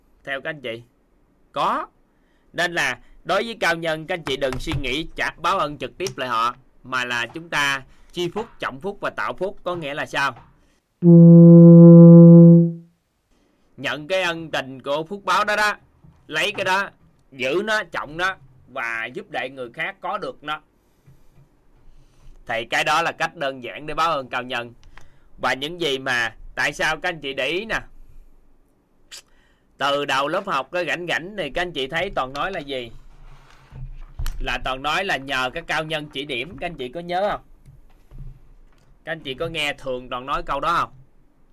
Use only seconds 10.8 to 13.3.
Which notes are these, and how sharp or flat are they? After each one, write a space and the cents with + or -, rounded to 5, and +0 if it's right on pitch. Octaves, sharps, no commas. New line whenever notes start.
E3 +45